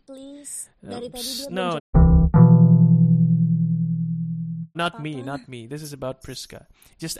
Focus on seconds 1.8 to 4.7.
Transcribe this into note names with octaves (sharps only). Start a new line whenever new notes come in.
D1 C2 C3 E3
B2 E3 F3